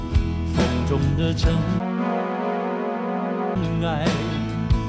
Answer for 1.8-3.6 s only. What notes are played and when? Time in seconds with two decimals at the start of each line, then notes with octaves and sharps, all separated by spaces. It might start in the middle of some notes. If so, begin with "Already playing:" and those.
Already playing: F#3 A#3
1.97 G#3 B3
2.42 F#3 A#3